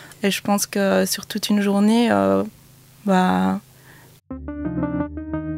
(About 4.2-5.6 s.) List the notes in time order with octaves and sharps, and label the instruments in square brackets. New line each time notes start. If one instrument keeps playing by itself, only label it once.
[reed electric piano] D2 C4
D4
C3 F3 D#4
C4
D4
D#2 D4
D#4
D#3 D#4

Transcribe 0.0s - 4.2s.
Et je pense que sur toute une journée, bah,